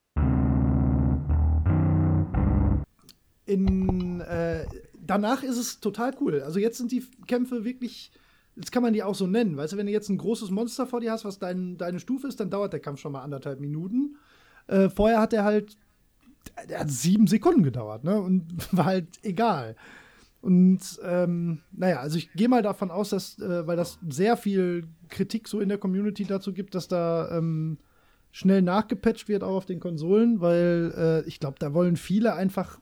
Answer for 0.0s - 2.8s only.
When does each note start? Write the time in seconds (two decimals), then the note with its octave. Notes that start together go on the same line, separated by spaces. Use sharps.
0.17 D2 C3
1.29 D#1
1.66 F#2 D#3
2.34 G1 C#2 G2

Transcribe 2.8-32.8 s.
in, äh, danach ist es total cool. Also jetzt sind die Kämpfe wirklich, jetzt kann man die auch so nennen. Weißt du, wenn du jetzt ein großes Monster vor dir hast, was dein, deine Stufe ist, dann dauert der Kampf schon mal anderthalb Minuten. Äh, vorher hat er halt, der hat sieben Sekunden gedauert, ne? Und war halt egal. Und ähm, naja, also ich gehe mal davon aus, dass, äh, weil das sehr viel Kritik so in der Community dazu gibt, dass da ähm, schnell nachgepatcht wird, auch auf den Konsolen, weil äh, ich glaube, da wollen viele einfach